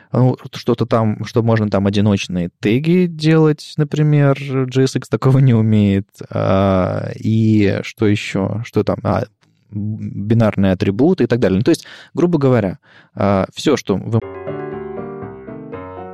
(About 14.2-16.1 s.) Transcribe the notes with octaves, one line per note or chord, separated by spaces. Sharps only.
F#2 G4
F#4
D3 A3 D4 G4
F#4
D2 G4
D3 G3 A#3
C2
C3 D#3 A3
F#2 A#4
F#3 F#4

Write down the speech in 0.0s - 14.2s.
Ну, что-то там, что можно там одиночные теги делать, например, JSX такого не умеет. А, и что еще? Что там? А, бинарные атрибуты и так далее. Ну, то есть, грубо говоря, а, все, что вы